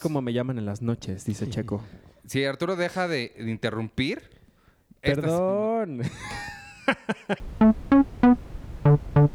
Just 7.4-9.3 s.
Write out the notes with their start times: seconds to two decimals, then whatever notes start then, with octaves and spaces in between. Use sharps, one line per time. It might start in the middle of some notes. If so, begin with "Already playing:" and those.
7.61 A3
7.92 C#4
8.23 B3
8.85 D3
9.16 D3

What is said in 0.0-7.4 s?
es como me llaman en las noches, dice Checo. Si Arturo deja de, de interrumpir. esta Perdón.